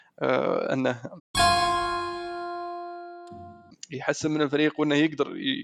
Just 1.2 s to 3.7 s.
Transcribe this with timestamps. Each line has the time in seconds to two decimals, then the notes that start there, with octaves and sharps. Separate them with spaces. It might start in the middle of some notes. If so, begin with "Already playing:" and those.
1.35 F4 G#5 C#6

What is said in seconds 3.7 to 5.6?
يحسن من الفريق وأنه يقدر